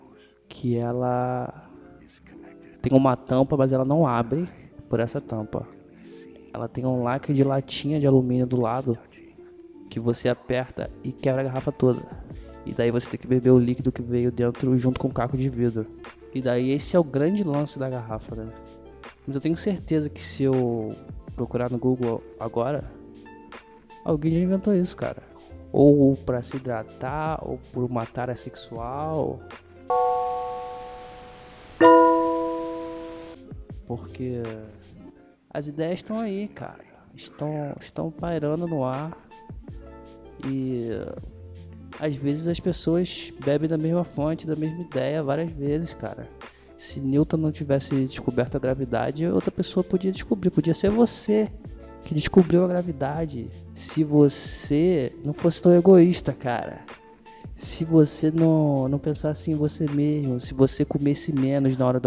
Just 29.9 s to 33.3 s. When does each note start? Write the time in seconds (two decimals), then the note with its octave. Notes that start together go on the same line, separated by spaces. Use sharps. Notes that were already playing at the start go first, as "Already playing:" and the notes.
Already playing: B4 F#5 A5 C#6
31.81 E4 B4 E5 B5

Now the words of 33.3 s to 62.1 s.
Porque as ideias estão aí, cara. Estão, estão pairando no ar. E às vezes as pessoas bebem da mesma fonte, da mesma ideia várias vezes, cara. Se Newton não tivesse descoberto a gravidade, outra pessoa podia descobrir. Podia ser você que descobriu a gravidade. Se você não fosse tão egoísta, cara. Se você não, não pensasse em você mesmo, se você comesse menos na hora do